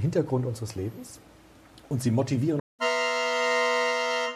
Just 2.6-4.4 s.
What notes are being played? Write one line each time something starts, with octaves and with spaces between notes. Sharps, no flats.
B3 E5 A#5 C6 F6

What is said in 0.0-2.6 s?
Hintergrund unseres Lebens und sie motivieren